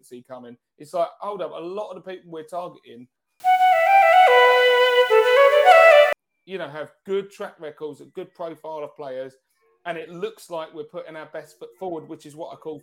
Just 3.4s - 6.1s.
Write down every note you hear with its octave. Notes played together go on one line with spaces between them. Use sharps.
F#5
F#5
E5
G5
E5
F#5
B4
A4
B4
C#5
D5
F#5
E5
D5